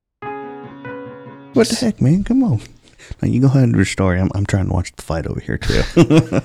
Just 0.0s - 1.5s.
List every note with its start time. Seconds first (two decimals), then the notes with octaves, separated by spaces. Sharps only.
0.22 C#3 G#4
0.43 B3
0.63 C#3
0.85 C#3 B4
1.05 C#3
1.26 C#3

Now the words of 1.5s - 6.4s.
What the heck, man? Come on. Now you go ahead and do your story. I'm, I'm trying to watch the fight over here too.